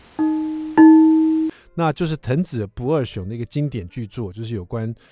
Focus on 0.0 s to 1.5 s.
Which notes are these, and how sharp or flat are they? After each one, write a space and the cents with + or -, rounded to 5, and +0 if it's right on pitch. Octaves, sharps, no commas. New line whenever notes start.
D#4 +0
D#4 +35